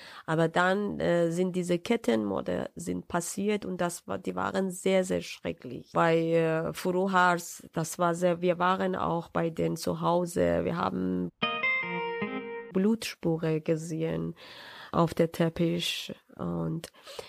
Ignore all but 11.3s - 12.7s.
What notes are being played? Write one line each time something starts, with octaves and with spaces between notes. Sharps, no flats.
A#3 D#5
C5
F3 A#4
G#3
C4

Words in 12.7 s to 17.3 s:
Blutspuren gesehen auf der Teppich und